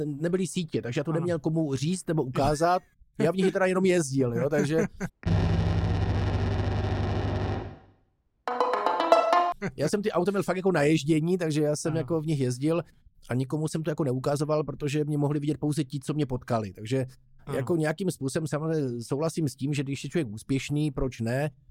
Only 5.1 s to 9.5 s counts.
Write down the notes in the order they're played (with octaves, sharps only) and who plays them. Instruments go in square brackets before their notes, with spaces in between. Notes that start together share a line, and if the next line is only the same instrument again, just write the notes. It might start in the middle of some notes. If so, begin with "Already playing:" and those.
[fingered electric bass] D1 G1 E2 E3
[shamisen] B3
B4
G#3
F3
E4
E5
F4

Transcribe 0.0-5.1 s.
nebyl sítě, takže já to Aha. neměl komu říct nebo ukázat. Já v nich teda jenom jezdil, jo, takže